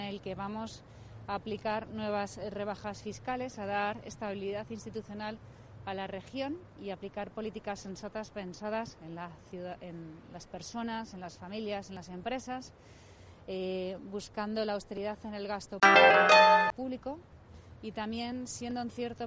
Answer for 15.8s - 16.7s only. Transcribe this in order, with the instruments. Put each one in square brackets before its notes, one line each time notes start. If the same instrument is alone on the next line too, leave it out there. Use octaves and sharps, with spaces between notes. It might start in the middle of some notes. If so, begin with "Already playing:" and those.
[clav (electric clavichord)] G3 E4 [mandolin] G4
[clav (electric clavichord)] F2 C5 A5
F#3 G#4
[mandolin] D#5 A5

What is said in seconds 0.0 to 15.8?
el que vamos a aplicar nuevas rebajas fiscales, a dar estabilidad institucional a la región y aplicar políticas sensatas pensadas en, la ciudad, las personas, en las familias, en las empresas, eh, buscando la austeridad en el gasto